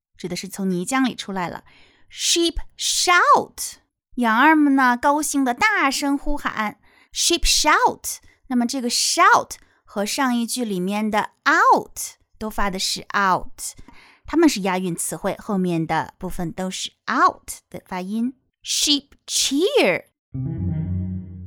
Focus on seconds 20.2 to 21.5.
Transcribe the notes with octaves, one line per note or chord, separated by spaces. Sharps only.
C3
E3
F#2
D#3
F#2